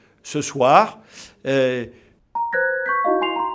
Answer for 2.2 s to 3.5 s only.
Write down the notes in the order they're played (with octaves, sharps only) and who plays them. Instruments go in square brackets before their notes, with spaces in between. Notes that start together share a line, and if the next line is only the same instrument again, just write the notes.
[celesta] A#5
B4 C5 F#6 G#6 A#6
C#6 G6 B6
D#4 E4 F#4 D#5 F5
E4 G#5 C6 C7 F7
A#5 C6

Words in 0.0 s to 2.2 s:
ce soir. Euh,